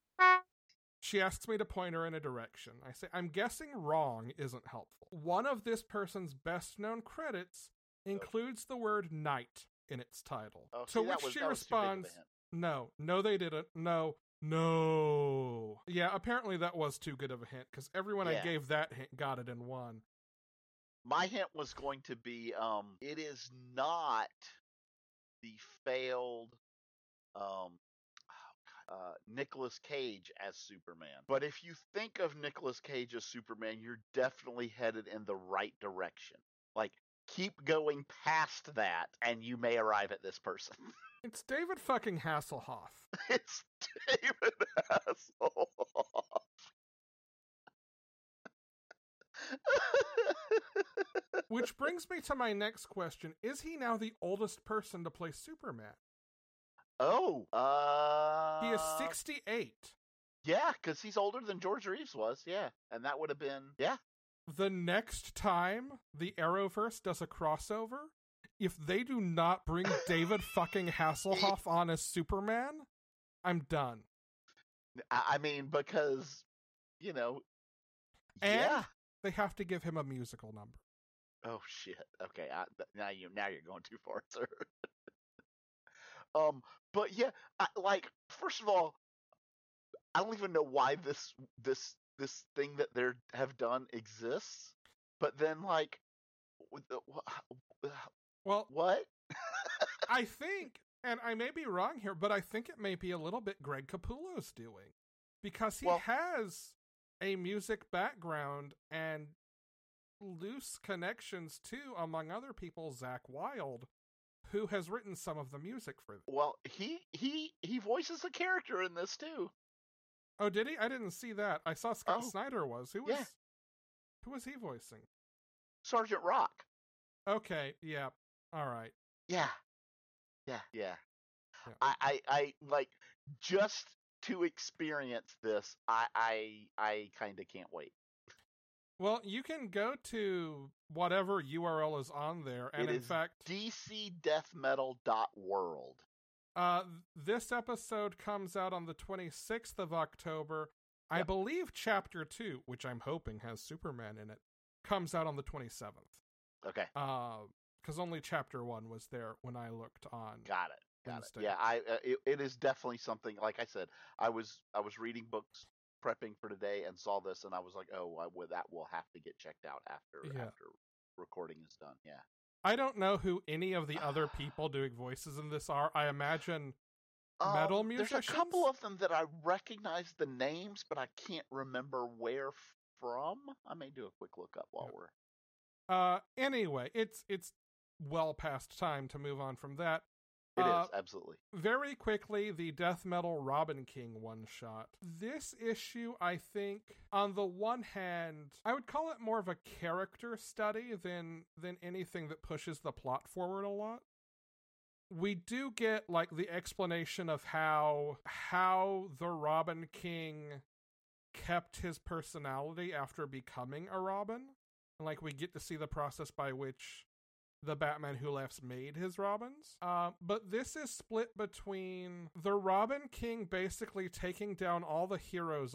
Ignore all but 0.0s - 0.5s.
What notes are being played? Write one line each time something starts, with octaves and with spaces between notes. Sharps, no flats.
F#4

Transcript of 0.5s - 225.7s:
She asks me to point her in a direction. I say, I'm guessing wrong isn't helpful. One of this person's best known credits includes the word knight in its title. Oh, to which was, she that was too big of a responds. No, no, they didn't. No, no. Yeah, apparently that was too good of a hint because everyone I gave that hint got it in one. My hint was going to be um it is not the failed um oh uh Nicolas Cage as Superman. But if you think of Nicolas Cage as Superman, you're definitely headed in the right direction. Like keep going past that and you may arrive at this person. It's David fucking Hasselhoff. it's David Hasselhoff. Which brings me to my next question. Is he now the oldest person to play Superman? Oh, uh He is 68. Yeah, because he's older than George Reeves was. Yeah, and that would have been yeah. The next time the Arrowverse does a crossover, if they do not bring David fucking Hasselhoff on as Superman, I'm done. I, I mean because you know, And yeah, they have to give him a musical number. Oh shit. Okay, I, now you now you're going too far, sir. Um, but yeah, I, like first of all, I don't even know why this this this thing that they have done exists. But then, like, well, what? I think, and I may be wrong here, but I think it may be a little bit Greg Capullo's doing because he Well- has a music background and loose connections to, among other people, Zakk Wylde, who has written some of the music for. Well, he he he voices a character in this too. Oh, did he? I didn't see that. I saw Scott Oh. Snyder was. Who was Yeah. who was he voicing? Sergeant Rock. Okay, yeah. All right. Yeah. Yeah. Yeah. Yeah. I, I I like just to experience this. I I I kind of can't wait. Well, you can go to whatever URL is on there, and It in fact, DCDeathMetal.world. Uh, this episode comes out on the 26th of October. I believe chapter 2, which I'm hoping has Superman in it, comes out on the 27th. Okay, Uh, cuz only chapter 1 was there when I looked on. got it. Got Wednesday. it. Yeah, I uh, it, it is definitely something. Like I said, I was I was reading books, prepping for today, and saw this, and I was like, oh, I, well, that will have to get checked out after Yeah. after recording is done. Yeah. I don't know who any of the other people doing voices in this are. I imagine Metal Um, There's a couple of them that I recognize the names, but I can't remember where from. I may do a quick look up while Yeah. we're. uh anyway, it's it's well past time to move on from that. It is Uh, absolutely. very quickly the death metal robin king one shot. This issue i think on the one hand i would call it more of a character study than than anything that pushes the plot forward a lot. We do get like the explanation of how how the robin king kept his personality after becoming a robin. And like we get to see the process by which the Batman Who Laughs made his Robins. Uh, but this is split between the Robin King basically taking down all the heroes